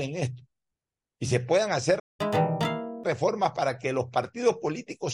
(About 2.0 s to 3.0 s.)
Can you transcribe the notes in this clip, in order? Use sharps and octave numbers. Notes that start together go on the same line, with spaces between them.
G#3 E4
B2 D#3 E3 G3
A#3 E4 F5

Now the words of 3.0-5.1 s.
reformas para que los partidos políticos